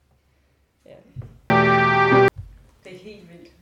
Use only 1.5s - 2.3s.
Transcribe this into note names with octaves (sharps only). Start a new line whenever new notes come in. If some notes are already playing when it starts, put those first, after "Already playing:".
Already playing: E2 B2 A3 G4
B2 G3